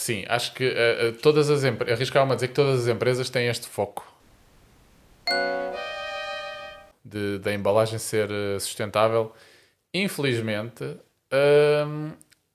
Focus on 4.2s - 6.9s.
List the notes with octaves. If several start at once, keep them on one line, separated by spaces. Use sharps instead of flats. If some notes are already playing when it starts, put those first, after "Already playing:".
F#3 B3 C#4 F5 F#6
D5 D#5 G5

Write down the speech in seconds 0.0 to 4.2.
sim. Acho que eh, eh, todas as empresas, arriscava-me a dizer que todas as empresas têm este foco